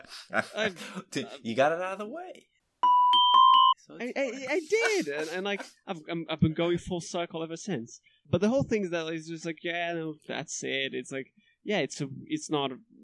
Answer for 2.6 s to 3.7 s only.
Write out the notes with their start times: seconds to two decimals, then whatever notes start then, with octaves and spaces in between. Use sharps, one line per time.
2.83 B5
3.13 G7
3.34 C6
3.54 F#7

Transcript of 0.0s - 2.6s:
I- Dude, you got it out of the way.